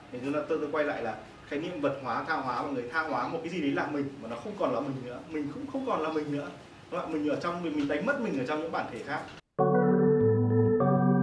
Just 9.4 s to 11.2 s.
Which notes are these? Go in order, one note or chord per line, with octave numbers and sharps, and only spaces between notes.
D3 F#3 B3 F#4
B4
A4
G4
A4
A2 G3 B3
A4
A4
C#3 F#3 B3 G4
G4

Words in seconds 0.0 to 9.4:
thì chúng ta tôi, tôi quay lại là khái niệm vật hóa tha hóa và người tha hóa một cái gì đấy là mình mà nó không còn là mình nữa. Mình cũng không còn là mình nữa. Đúng không? mình ở trong mình mình đánh mất mình ở trong những bản thể khác.